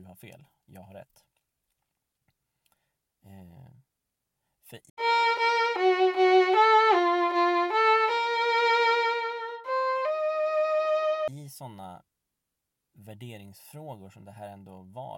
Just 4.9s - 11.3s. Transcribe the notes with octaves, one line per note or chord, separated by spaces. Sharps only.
A#4
A#4
F#4
F#4
A4
F4
F4
A4
A#4
C5
D#5